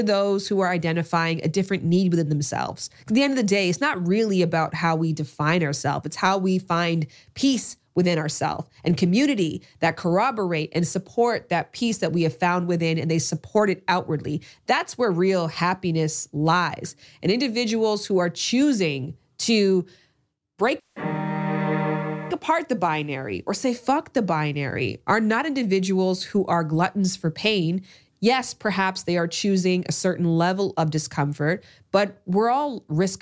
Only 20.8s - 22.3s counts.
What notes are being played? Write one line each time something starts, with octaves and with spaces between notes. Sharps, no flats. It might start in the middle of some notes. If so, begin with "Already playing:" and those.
D#3 G3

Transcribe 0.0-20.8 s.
those who are identifying a different need within themselves? At the end of the day, it's not really about how we define ourselves, it's how we find peace within ourselves and community that corroborate and support that peace that we have found within and they support it outwardly. That's where real happiness lies. And individuals who are choosing to break